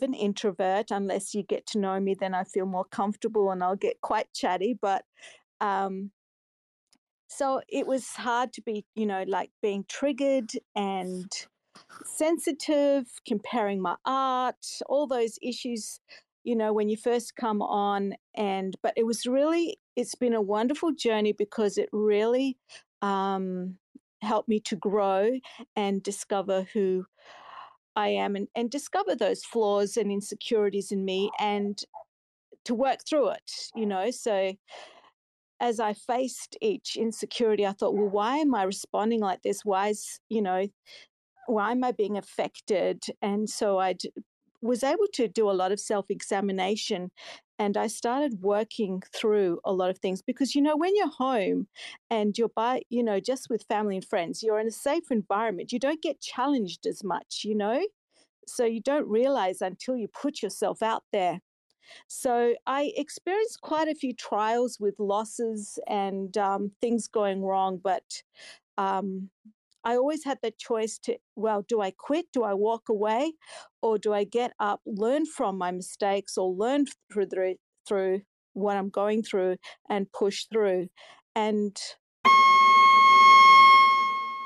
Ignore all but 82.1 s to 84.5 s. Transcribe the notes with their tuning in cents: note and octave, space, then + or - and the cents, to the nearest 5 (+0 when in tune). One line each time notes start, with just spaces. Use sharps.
C#6 -40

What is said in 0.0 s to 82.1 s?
an introvert. Unless you get to know me, then I feel more comfortable and I'll get quite chatty. But um, so it was hard to be, you know, like being triggered and sensitive, comparing my art, all those issues, you know, when you first come on. And, but it was really, it's been a wonderful journey because it really um, helped me to grow and discover who I am and, and discover those flaws and insecurities in me and to work through it, you know. So as I faced each insecurity, I thought, well, why am I responding like this? Why is, you know, why am I being affected? And so I was able to do a lot of self examination and I started working through a lot of things because, you know, when you're home and you're by, you know, just with family and friends, you're in a safe environment, you don't get challenged as much, you know? So you don't realize until you put yourself out there. So I experienced quite a few trials with losses and um, things going wrong, but um, I always had the choice to, well, do I quit? Do I walk away? Or do I get up, learn from my mistakes, or learn through, through what I'm going through and push through? And